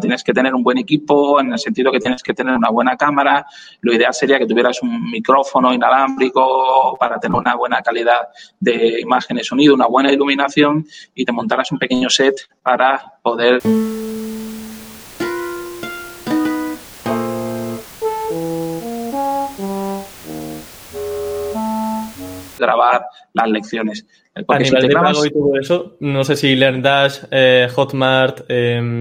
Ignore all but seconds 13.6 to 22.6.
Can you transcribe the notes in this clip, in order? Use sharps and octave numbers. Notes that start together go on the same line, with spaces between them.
A3
F4 A#4 B4
F5
B3 D#4
B4
A#2 A3 C5 D#5
A4
E3
A#3
C#4
G3
D#2
E2
A3
F#2